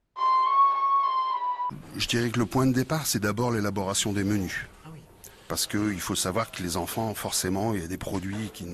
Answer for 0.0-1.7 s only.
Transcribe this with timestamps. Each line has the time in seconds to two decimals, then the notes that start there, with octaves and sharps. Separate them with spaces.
0.18 C6
0.46 C#6
0.74 C#6
1.03 C6
1.31 B5